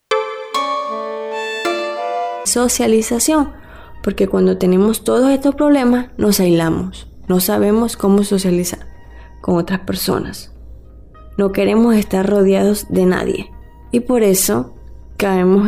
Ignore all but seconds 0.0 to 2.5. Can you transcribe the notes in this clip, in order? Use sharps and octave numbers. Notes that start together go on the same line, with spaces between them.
A4 C5 D6
C#4 D5 C#6
A3
A5
F4 D5
B4 F5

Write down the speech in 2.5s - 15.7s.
socialización, porque cuando tenemos todos estos problemas nos aislamos, no sabemos cómo socializar con otras personas, no queremos estar rodeados de nadie. Y por eso caemos